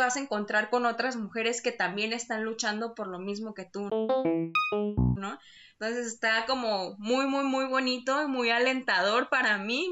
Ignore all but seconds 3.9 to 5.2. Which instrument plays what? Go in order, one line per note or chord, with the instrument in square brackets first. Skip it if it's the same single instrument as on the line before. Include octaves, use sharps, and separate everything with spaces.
[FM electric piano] A3
C4
E3
D#6
G#3
B1